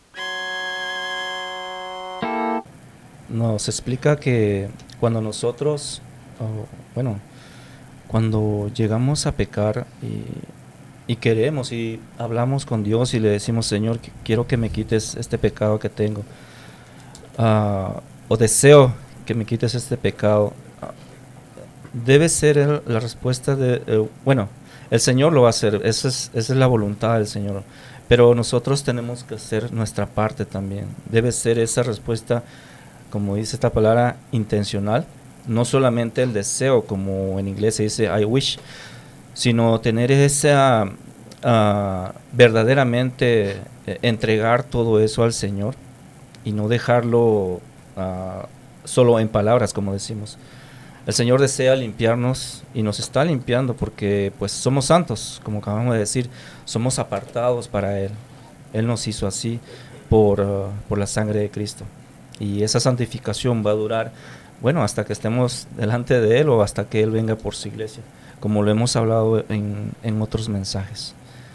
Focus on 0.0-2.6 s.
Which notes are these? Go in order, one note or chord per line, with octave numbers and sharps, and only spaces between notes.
F#3 C6 G#6
A#3 E4 G4 A4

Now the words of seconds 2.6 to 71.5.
nos explica que cuando nosotros, bueno, cuando llegamos a pecar y, queremos y hablamos con Dios y le decimos, Señor, quiero que me quites este pecado que tengo, uh, o deseo que me quites este pecado, debe ser la respuesta de, eh, bueno, el Señor lo va a hacer, esa es, la voluntad del Señor. Pero nosotros tenemos que hacer nuestra parte también. Debe ser esa respuesta, como dice esta palabra, intencional. No solamente el deseo, como en inglés se dice I wish, sino tener esa uh, verdaderamente eh, entregar todo eso al Señor y no dejarlo uh, solo en palabras, como decimos. El Señor desea limpiarnos y nos está limpiando porque pues somos santos, como acabamos de decir, somos apartados para Él. Él nos hizo así por, uh, por la sangre de Cristo. Y esa santificación va a durar, bueno, hasta que estemos delante de Él o hasta que Él venga por su iglesia, como lo hemos hablado en, en otros mensajes.